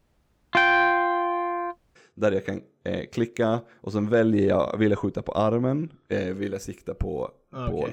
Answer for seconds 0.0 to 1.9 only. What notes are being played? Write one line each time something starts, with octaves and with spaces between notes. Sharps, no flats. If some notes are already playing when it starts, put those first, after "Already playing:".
F4 G5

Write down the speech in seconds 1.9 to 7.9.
Där jag kan eh, klicka och sen väljer jag, vill jag skjuta på armen, eh, vill jag sikta på, på Okej.